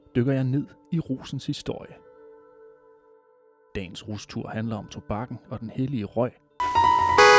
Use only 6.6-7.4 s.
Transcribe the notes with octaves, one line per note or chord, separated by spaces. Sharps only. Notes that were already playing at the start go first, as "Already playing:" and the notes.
Already playing: B5
A#5
B5
A#5
B5
G#4 B4 C#6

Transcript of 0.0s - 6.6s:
dykker jeg ned i rusens historie. Dagens rustur handler om tobakken og den hellige røg,